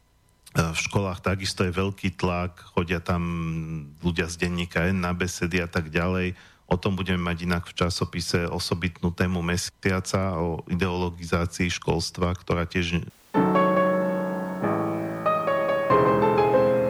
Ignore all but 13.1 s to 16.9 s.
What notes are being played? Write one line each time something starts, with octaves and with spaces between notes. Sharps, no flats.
F#1 F#2 D#3 F#3 A4 A5
C#5 C#6
C#5 C#6
A1 A2 E3 G#3
D#5 D#6
C#5 C#6
C#5 C#6
E1 D#2 C#3 E3 G#3 C5 C6
C5 C6
A4 A5
G#4 G#5
C4 C5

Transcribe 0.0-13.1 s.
v školách takisto je veľký tlak, chodia tam ľudia z denníka N na besedy a tak ďalej. O tom budeme mať inak v časopise osobitnú tému mesiaca o ideologizácii školstva, ktorá tiež